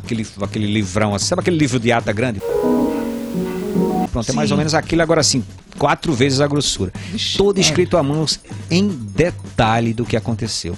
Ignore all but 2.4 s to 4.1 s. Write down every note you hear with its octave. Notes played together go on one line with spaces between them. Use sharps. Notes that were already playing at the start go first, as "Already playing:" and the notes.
Already playing: A#4 C#5
G#4 B4
B3 D#4
A#3 C#4
F#3
G#3
F#3 A#3
D#4 F#4